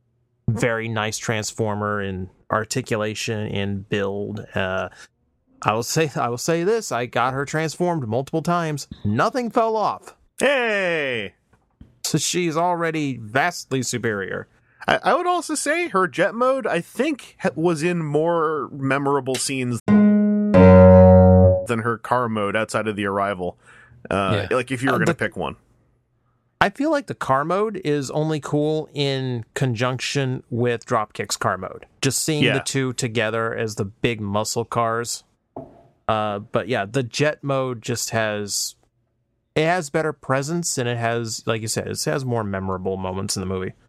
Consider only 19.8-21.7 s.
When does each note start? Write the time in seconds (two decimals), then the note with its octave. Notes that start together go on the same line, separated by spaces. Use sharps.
19.88 G#3
20.54 F#2